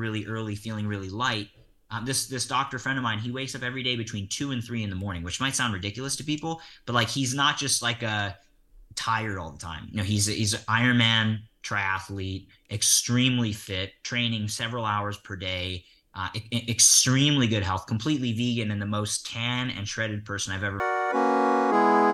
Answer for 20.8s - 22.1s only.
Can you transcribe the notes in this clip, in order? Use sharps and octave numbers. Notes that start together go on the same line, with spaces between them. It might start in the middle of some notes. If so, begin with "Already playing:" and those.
Already playing: F#4 A#4 D5 F#5
A#3 C#4 F#4 B4
G#3 B3 E4 G#4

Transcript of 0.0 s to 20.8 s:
really early feeling really light um, this this doctor friend of mine he wakes up every day between two and three in the morning which might sound ridiculous to people but like he's not just like a tired all the time you know he's he's an ironman triathlete extremely fit training several hours per day uh, extremely good health, completely vegan, and the most tan and shredded person I've ever